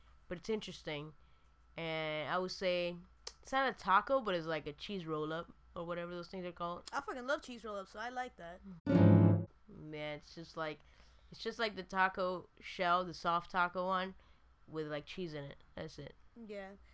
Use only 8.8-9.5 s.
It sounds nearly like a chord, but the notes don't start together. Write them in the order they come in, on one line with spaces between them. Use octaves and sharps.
D4 C#4 F3 E3 G#2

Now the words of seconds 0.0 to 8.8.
but it's interesting. And I would say it's not a taco, but it's like a cheese roll up or whatever those things are called. I fucking love cheese roll ups, so I like that.